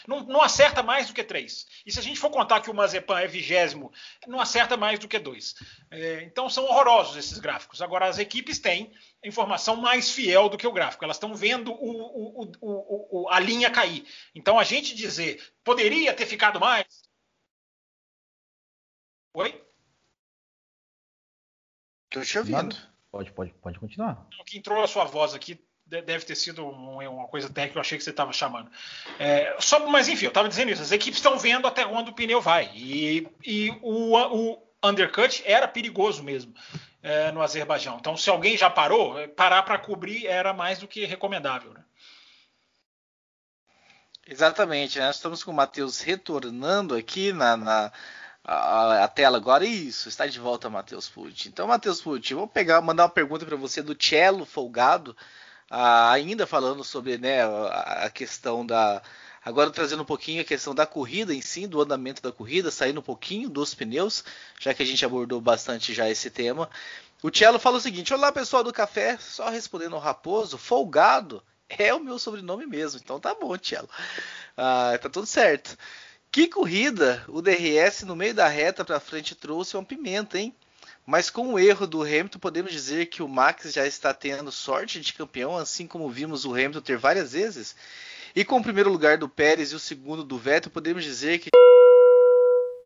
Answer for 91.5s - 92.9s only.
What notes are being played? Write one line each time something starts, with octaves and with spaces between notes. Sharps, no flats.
B4